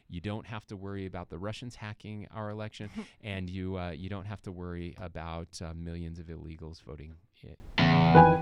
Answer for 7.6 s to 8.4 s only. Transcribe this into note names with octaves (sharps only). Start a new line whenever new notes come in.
E2 A2 C#3
F2 D#3 E3 B4 G5 G#5